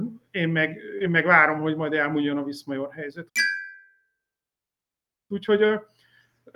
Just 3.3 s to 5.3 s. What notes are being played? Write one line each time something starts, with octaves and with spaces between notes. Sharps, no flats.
G6 G#6 B6 D7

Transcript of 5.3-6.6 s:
Úgyhogy